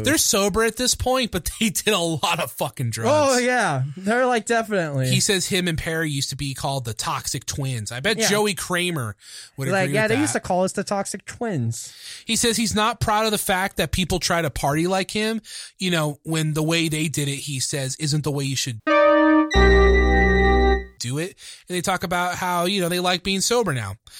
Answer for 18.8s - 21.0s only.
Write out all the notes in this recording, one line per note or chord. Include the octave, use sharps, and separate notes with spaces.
D#4 D5
B1 G4 A#6 B6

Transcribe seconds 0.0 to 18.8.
They're sober at this point, but they did a lot of fucking drugs. oh yeah, they're like definitely. He says him and Perry used to be called the Toxic Twins. I bet Yeah. Joey Kramer would like agree yeah, they that. used to call us the Toxic Twins. He says he's not proud of the fact that people try to party like him. You know, when the way they did it, he says, isn't the way you should